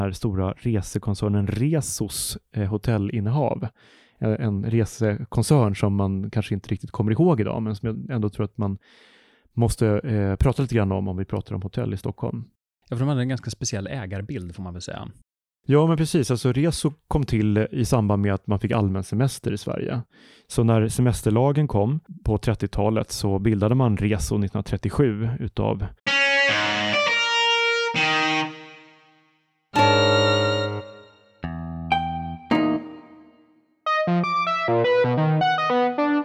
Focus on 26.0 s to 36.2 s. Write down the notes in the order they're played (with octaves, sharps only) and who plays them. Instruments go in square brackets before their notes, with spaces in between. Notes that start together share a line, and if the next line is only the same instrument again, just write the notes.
[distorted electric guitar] C#4
G#2
D5
A#4
D#3
[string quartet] G#2 [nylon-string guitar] D4 C#5 [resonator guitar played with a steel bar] A#4 A5 [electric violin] F6 A#6
[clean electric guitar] E2
[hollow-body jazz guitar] G5
[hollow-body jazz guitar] E2 A#2 [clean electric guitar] A#3 [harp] D#4
[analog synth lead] D#5
F3
D6
E5
A#2
B4
B2
D#3
F#5
D#5
B3
D4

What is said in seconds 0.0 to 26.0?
här stora resekoncernen Resos eh, hotellinnehav. Eh, en resekoncern som man kanske inte riktigt kommer ihåg idag, men som jag ändå tror att man måste prata lite grann om om vi pratar om hotell i Stockholm. Ja, för de hade en ganska speciell ägarbild får man väl säga. Ja, men precis. Alltså Reso kom till i samband med att man fick allmän semester i Sverige. Så när semesterlagen kom på 30-talet så bildade man Reso 1937 utav